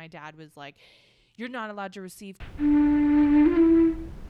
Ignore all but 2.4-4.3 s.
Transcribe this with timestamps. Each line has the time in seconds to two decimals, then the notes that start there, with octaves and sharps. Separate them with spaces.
2.60 D4
3.46 F4
3.57 E4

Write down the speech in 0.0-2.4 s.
my dad was like you're not allowed to receive